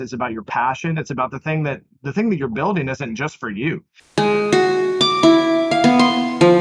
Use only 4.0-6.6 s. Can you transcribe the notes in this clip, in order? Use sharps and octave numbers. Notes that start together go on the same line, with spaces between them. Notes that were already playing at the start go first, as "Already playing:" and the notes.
G#3
F#4
D6
E4
F5
B3
C6
F3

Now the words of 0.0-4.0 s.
It's about your passion. It's about the thing that the thing that you're building isn't just for you.